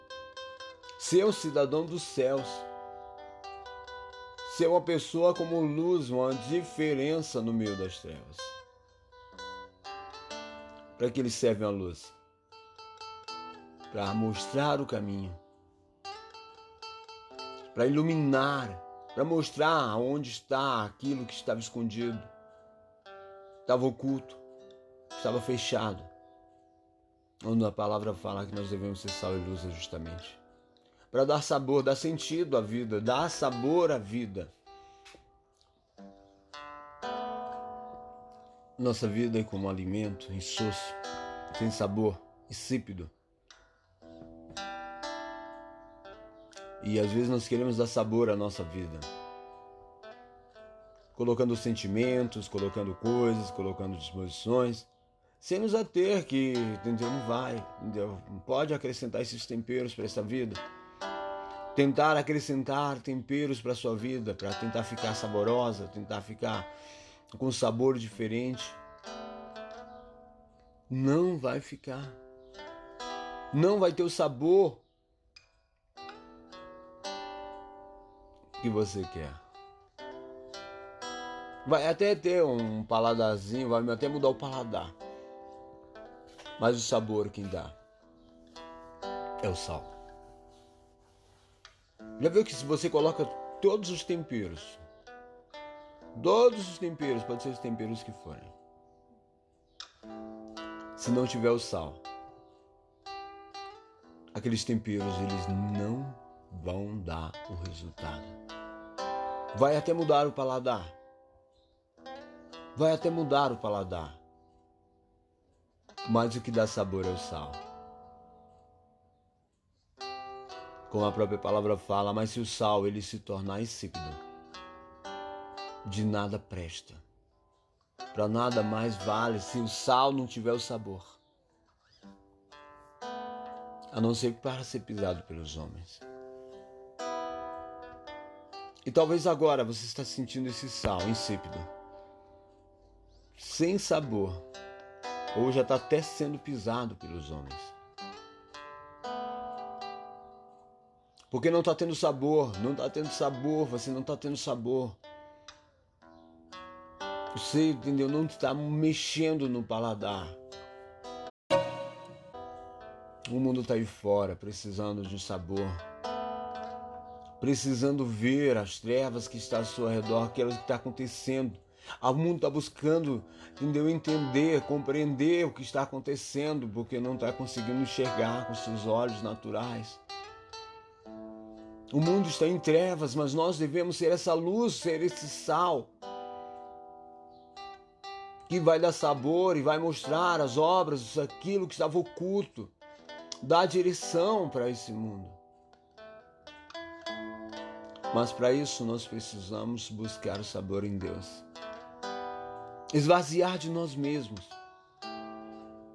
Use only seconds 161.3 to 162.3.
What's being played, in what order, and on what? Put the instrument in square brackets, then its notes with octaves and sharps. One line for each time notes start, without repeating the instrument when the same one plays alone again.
[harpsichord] D#4 C#5 F#5 A#5 D#6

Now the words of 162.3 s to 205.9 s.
O mundo está aí fora, precisando de sabor. Precisando ver as trevas que estão ao seu redor, aquilo que está acontecendo o mundo está buscando, entendeu? Entender, compreender o que está acontecendo, porque não está conseguindo enxergar com seus olhos naturais. O mundo está em trevas, mas nós devemos ser essa luz, ser esse sal que vai dar sabor e vai mostrar as obras, aquilo que estava oculto, dar direção para esse mundo. Mas para isso nós precisamos buscar o sabor em Deus. Esvaziar de nós mesmos.